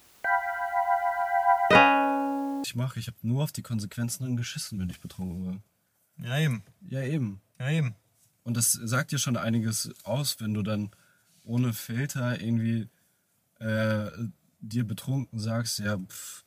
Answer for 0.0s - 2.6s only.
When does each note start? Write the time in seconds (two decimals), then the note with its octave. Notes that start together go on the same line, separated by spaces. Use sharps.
0.24 F5 G5 B5
1.70 C#4 B4 D#5